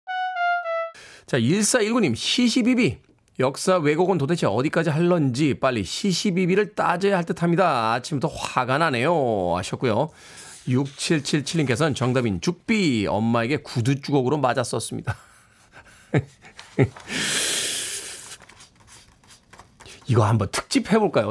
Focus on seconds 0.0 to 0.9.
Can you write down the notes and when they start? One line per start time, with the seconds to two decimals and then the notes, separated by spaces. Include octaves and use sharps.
0.08 F#5
0.36 F5
0.64 E5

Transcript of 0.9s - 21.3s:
자, 1419님, 시시비비. 역사 왜곡은 도대체 어디까지 할런지 빨리 시시비비를 따져야 할 듯 합니다. 아침부터 화가 나네요. 하셨고요. 6777님께서는 정답인 죽비. 엄마에게 구두 주걱으로 맞았었습니다. 이거 한번 특집 해볼까요?